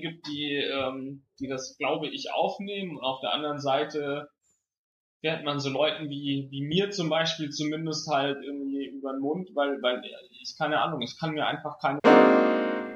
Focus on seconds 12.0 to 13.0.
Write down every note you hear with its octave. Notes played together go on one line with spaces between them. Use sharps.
G#3 A#3 C4 D4 D#4 F#4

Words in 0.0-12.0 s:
gibt, die, ähm, die das, glaube ich, aufnehmen. Und auf der anderen Seite fährt man so Leuten wie, wie mir zum Beispiel zumindest halt irgendwie über den Mund, weil, weil ich keine Ahnung, ich kann mir einfach keine